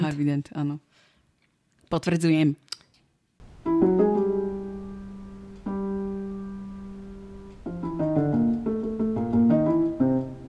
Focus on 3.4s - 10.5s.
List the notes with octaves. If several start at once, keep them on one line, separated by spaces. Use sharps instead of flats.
E3 E4
F#3 F#4
G#3 G#4
G3 G4
G3 G4
F3 F4
E3 E4
D#3 D#4
D3 D4
A#2 A#3
A3
A3
A3
A#2 A#3
A#2 A#3
D#3 D#4
E3 E4
C3 C4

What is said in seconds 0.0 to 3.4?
Harvey Dent, áno. Potvrdzujem.